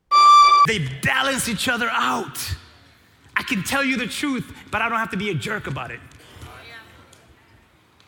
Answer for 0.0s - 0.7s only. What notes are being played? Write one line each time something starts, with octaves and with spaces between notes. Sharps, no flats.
D6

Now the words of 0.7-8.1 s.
they balance each other out. I can tell you the truth, but I don't have to be a jerk about it.